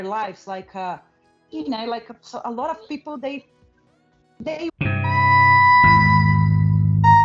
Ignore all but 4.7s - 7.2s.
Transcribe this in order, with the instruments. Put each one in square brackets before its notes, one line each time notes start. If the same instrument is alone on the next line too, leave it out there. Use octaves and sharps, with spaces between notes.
[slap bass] G2 C3
[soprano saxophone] B5
[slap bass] G#1 E2
[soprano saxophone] A#5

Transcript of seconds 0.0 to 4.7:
lives like uh you know like so a lot of people they they